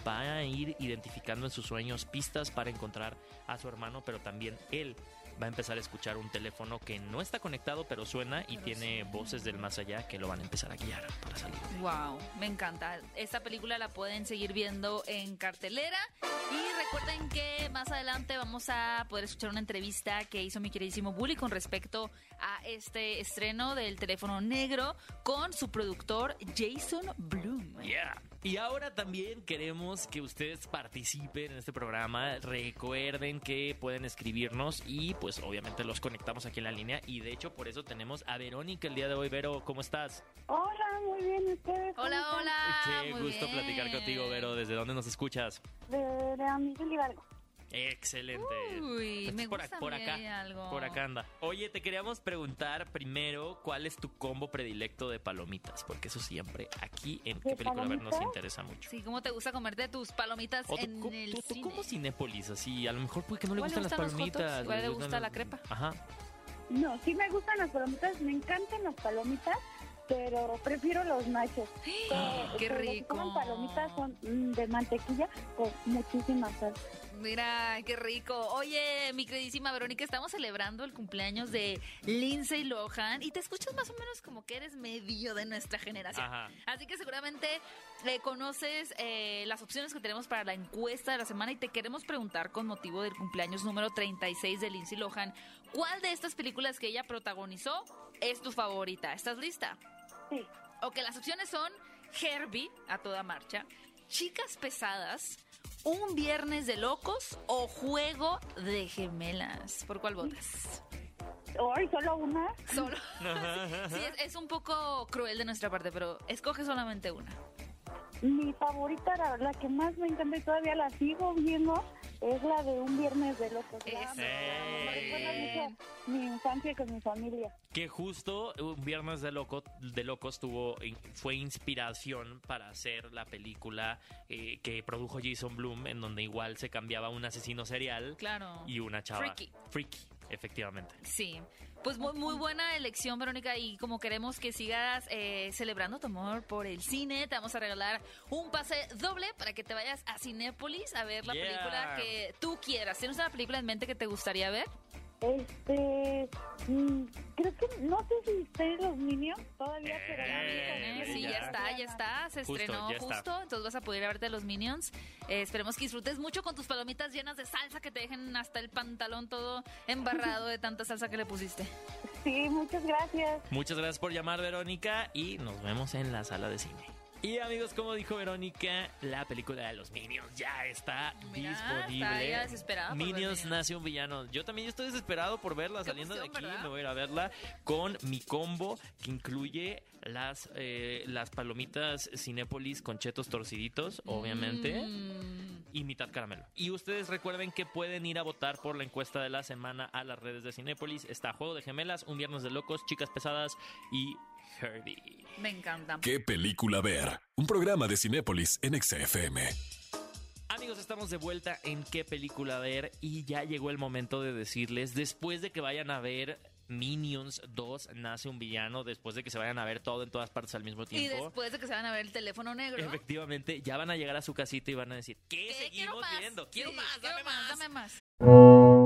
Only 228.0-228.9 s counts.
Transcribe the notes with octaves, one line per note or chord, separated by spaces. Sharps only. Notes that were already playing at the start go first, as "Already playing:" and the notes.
B2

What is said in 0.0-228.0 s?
va a ir identificando en sus sueños pistas para encontrar a su hermano, pero también él va a empezar a escuchar un teléfono que no está conectado pero suena y Pero tiene sí. voces del más allá que lo van a empezar a guiar para salir. Wow, me encanta. Esta película la pueden seguir viendo en cartelera. Y recuerden que más adelante vamos a poder escuchar una entrevista que hizo mi queridísimo Bully con respecto a este estreno del teléfono negro con su productor Jason Bloom. Yeah. Y ahora también queremos que ustedes participen en este programa. Recuerden que pueden escribirnos y pues obviamente los conectamos aquí en la línea. Y de hecho por eso tenemos a Verónica el día de hoy. Vero, ¿cómo estás? Hola, muy bien, ¿ustedes? Hola, hola. Qué muy gusto bien. platicar contigo, Vero. ¿Desde dónde nos escuchas? De, de Amigos Hidalgo. Excelente. Uy, Estás me por, gusta por acá. algo. Por acá anda. Oye, te queríamos preguntar primero cuál es tu combo predilecto de palomitas, porque eso siempre aquí en qué ¿De película ver nos interesa mucho. Sí, ¿cómo te gusta comerte tus palomitas O en el tú- tú cine? como Cinépolis, así, a lo mejor puede que no le gustan las palomitas. igual le gusta la crepa. Ajá. No, sí me gustan las palomitas, me encantan las palomitas, pero prefiero los nachos. ¡Qué pero rico! Como palomitas son mm, de mantequilla con muchísima sal. Mira, qué rico. Oye, mi queridísima Verónica, estamos celebrando el cumpleaños de Lindsay Lohan y te escuchas más o menos como que eres medio de nuestra generación. Ajá. Así que seguramente eh, conoces eh, las opciones que tenemos para la encuesta de la semana y te queremos preguntar con motivo del cumpleaños número 36 de Lindsay Lohan, ¿cuál de estas películas que ella protagonizó es tu favorita? ¿Estás lista? Sí. Ok, las opciones son Herbie, a toda marcha, Chicas Pesadas, Un Viernes de Locos o Juego de Gemelas. ¿Por cuál votas? Hoy solo una. Solo. sí, es, es un poco cruel de nuestra parte, pero escoge solamente una. Mi favorita, la, la que más me encanta y todavía la sigo viendo, es la de Un Viernes de Locos. Mi infancia con mi familia. Que justo un viernes de, loco, de locos tuvo, fue inspiración para hacer la película eh, que produjo Jason Bloom, en donde igual se cambiaba un asesino serial Claro. y una chava. Freaky. Freaky, efectivamente. Sí, pues muy, muy buena elección, Verónica, y como queremos que sigas eh, celebrando tu amor por el cine, te vamos a regalar un pase doble para que te vayas a Cinépolis a ver la Yeah. película que tú quieras. ¿Tienes una película en mente que te gustaría ver? Este, mm, creo que no sé si estén los Minions todavía, pero Eh, ya vi Eh, sí, ya ya. está, ya está. Se Justo, estrenó ya justo, está. entonces vas a poder ir a verte los Minions. Eh, esperemos que disfrutes mucho con tus palomitas llenas de salsa que te dejen hasta el pantalón todo embarrado de tanta salsa que le pusiste. Sí, muchas gracias. Muchas gracias por llamar, Verónica, y nos vemos en la sala de cine. Y amigos, como dijo Verónica, la película de los Minions ya está disponible. está desesperada Minions nace un villano. Yo también estoy desesperado por verla saliendo de aquí. ¿verdad? Me voy a ir a verla con mi combo que incluye las, eh, las palomitas Cinépolis con chetos torciditos, obviamente. Mm. y mitad caramelo. Y ustedes recuerden que pueden ir a votar por la encuesta de la semana a las redes de Cinépolis. Está Juego de Gemelas, Un Viernes de Locos, Chicas Pesadas y Herbie. Me encanta. ¿Qué película ver? Un programa de Cinépolis en XFM. Amigos, estamos de vuelta en qué película ver y ya llegó el momento de decirles, después de que vayan a ver Minions 2, nace un villano, después de que se vayan a ver todo en todas partes al mismo Y tiempo. después de que se van a ver el teléfono negro. Efectivamente, ya van a llegar a su casita y van a decir, ¿qué, ¿Qué? seguimos Quiero más. viendo? Quiero Sí, más, quiero dame más, más, dame más.